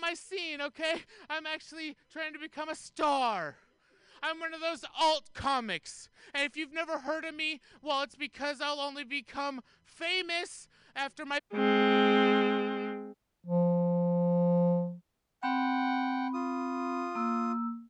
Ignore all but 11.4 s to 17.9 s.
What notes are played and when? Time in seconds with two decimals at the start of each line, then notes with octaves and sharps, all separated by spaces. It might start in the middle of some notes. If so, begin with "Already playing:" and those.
11.54 G#3 C4
13.46 F3
15.43 C4 F#5 G5 B5
16.34 F4 D#6
17.15 A#3 E6